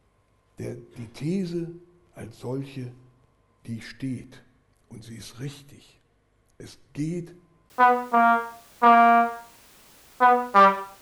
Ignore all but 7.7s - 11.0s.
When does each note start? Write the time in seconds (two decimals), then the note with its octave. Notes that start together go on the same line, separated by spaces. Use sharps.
7.79 B3
8.13 A#3
8.82 A#3
10.21 B3
10.55 G3